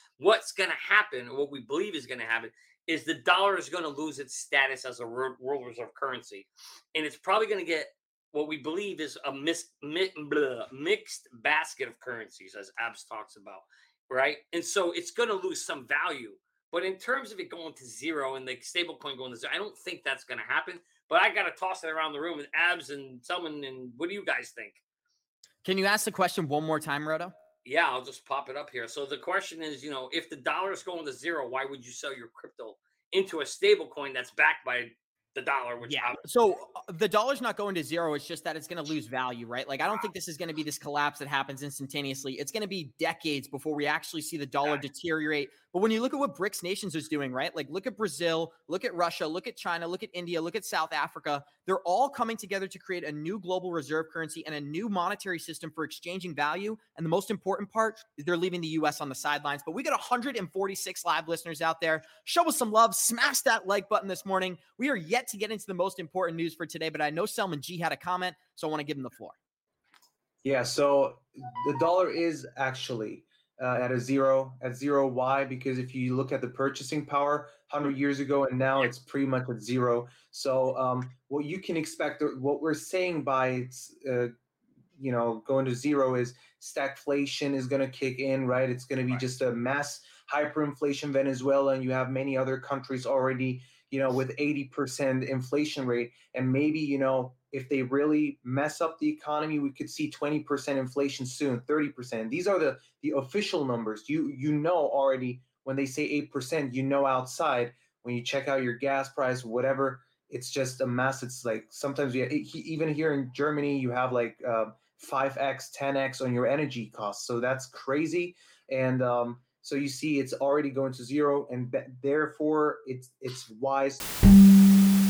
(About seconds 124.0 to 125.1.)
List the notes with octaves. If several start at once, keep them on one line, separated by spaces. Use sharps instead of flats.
G3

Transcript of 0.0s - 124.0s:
What's going to happen, or what we believe is going to happen, is the dollar is going to lose its status as a world reserve currency. And it's probably going to get what we believe is a mis- mi- blah, mixed basket of currencies, as Abs talks about, right? And so it's going to lose some value. But in terms of it going to zero and the stable coin going to zero, I don't think that's going to happen. But I got to toss it around the room with Abs and someone. And what do you guys think? Can you ask the question one more time, Roto? yeah, I'll just pop it up here. So the question is, you know, if the dollar is going to zero, why would you sell your crypto into a stable coin that's backed by the dollar, which yeah. So uh, the dollar's not going to zero. It's just that it's going to lose value, right? Like I don't think this is going to be this collapse that happens instantaneously. It's going to be decades before we actually see the dollar deteriorate. But when you look at what BRICS nations is doing, right? Like look at Brazil, look at Russia, look at China, look at India, look at South Africa. They're all coming together to create a new global reserve currency and a new monetary system for exchanging value. And the most important part is they're leaving the US on the sidelines. But we got 146 live listeners out there. Show us some love. Smash that like button this morning. We are yet to get into the most important news for today, but I know Selman G had a comment, so I want to give him the floor. Yeah, so the dollar is actually uh, at a zero, at zero. Why? Because if you look at the purchasing power 100 years ago and now it's pretty much at zero. So um, what you can expect, what we're saying by uh, you know going to zero is stagflation is going to kick in, right? It's going to be right. just a mass hyperinflation Venezuela, and you have many other countries already you know, with 80% inflation rate. And maybe, you know, if they really mess up the economy, we could see 20% inflation soon, 30%. These are the the official numbers. You you know already when they say 8%, you know outside when you check out your gas price, whatever, it's just a mess. It's like sometimes even here in Germany, you have like uh, 5x, 10x on your energy costs. So that's crazy. And um, so you see, it's already going to zero, and therefore it's it's wise